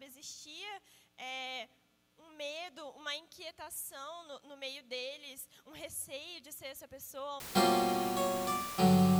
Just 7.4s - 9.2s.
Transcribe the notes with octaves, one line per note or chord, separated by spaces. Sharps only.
B2 G3 A#3 C#4 F4 C5
C#5
D5
G2 D3 F#3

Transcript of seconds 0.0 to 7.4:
Existia é, um medo, uma inquietação no, no, meio deles, um receio de ser essa pessoa,